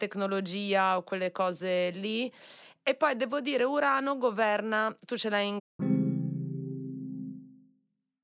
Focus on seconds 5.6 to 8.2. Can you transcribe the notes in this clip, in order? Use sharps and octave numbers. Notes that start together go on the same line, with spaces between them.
C#3 E3 G3 G#3 C4 G4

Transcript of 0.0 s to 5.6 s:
tecnologia o quelle cose lì. E poi devo dire, Urano governa, tu ce l'hai in